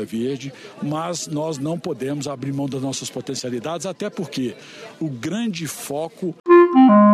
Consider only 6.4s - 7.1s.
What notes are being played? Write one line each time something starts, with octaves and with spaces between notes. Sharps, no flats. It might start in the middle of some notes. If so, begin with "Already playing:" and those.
F4
C4
G#3